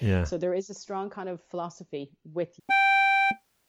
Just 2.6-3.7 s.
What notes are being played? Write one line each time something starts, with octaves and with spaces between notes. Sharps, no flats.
G5